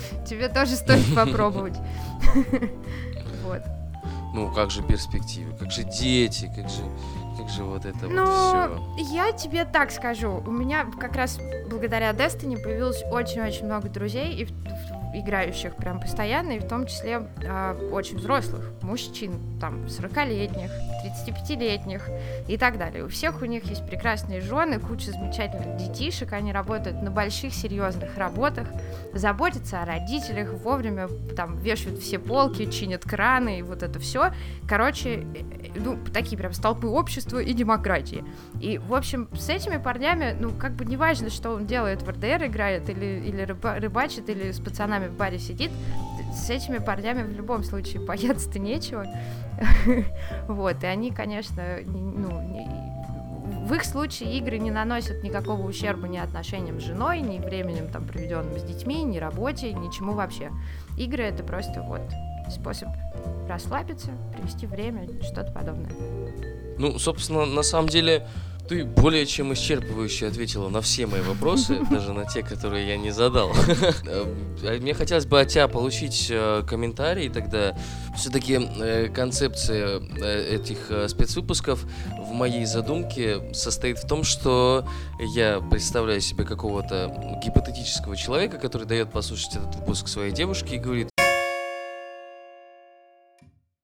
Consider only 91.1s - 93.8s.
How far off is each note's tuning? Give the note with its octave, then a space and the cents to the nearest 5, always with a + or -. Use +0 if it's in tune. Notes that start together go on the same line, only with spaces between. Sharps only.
F4 +0 C#5 +0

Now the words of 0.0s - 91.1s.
Тебе тоже стоит попробовать. Вот. Ну, как же перспективы, как же дети, как же, как же вот это ну, вот все. я тебе так скажу, у меня как раз благодаря Destiny появилось очень-очень много друзей, и в, играющих прям постоянно, и в том числе э, очень взрослых мужчин, там, 40-летних, 35-летних и так далее. У всех у них есть прекрасные жены, куча замечательных детишек, они работают на больших серьезных работах, заботятся о родителях, вовремя там вешают все полки, чинят краны и вот это все. Короче, э, ну, такие прям столпы общества и демократии. И, в общем, с этими парнями, ну, как бы неважно, что он делает, в РДР играет или, или рыба, рыбачит, или с пацанами в баре сидит, с этими парнями в любом случае бояться-то нечего. Вот, и они, конечно, ну, в их случае игры не наносят никакого ущерба ни отношениям с женой, ни временем там проведенным с детьми, ни работе, ничему вообще. Игры это просто вот способ расслабиться, провести время, что-то подобное. Ну, собственно, на самом деле, ты более чем исчерпывающе ответила на все мои вопросы, даже на те, которые я не задал. Э, мне хотелось бы от тебя получить э, комментарий тогда. Все-таки э, концепция этих спецвыпусков в моей задумке состоит в том, что я представляю себе какого-то гипотетического человека, который дает послушать этот выпуск своей девушке и говорит,